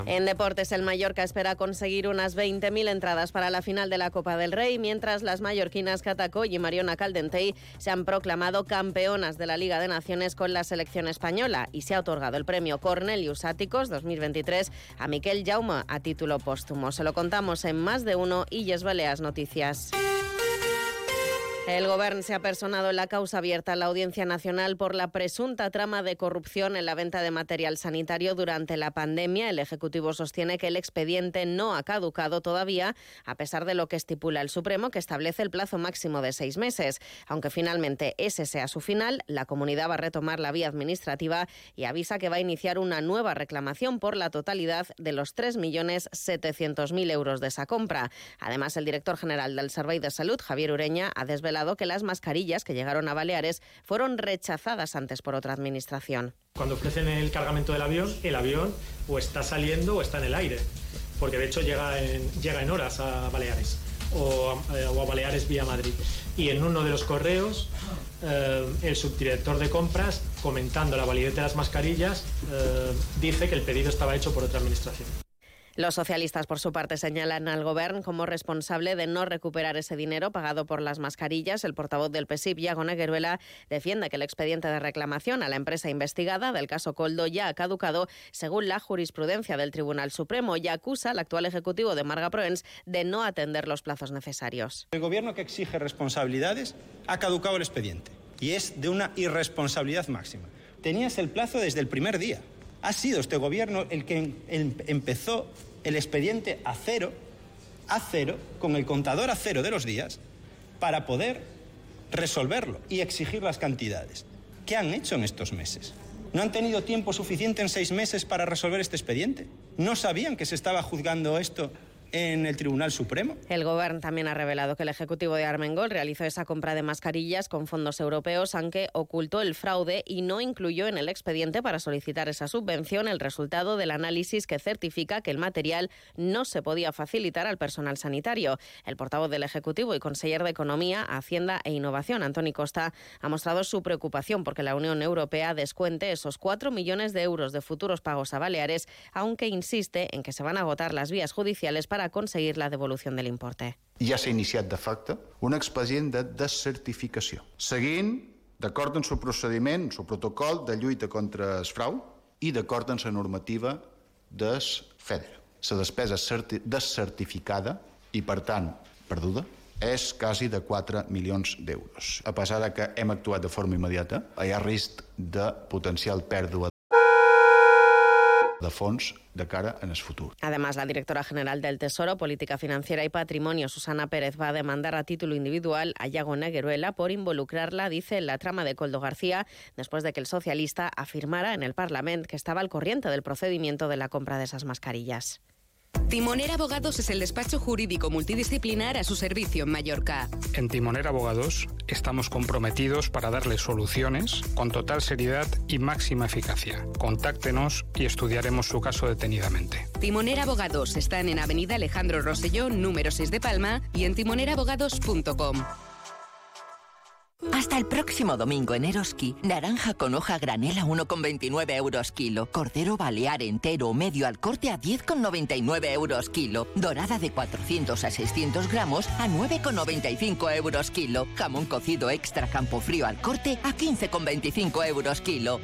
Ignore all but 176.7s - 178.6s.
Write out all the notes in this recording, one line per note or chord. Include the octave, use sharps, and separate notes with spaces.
A#4 B4 G#5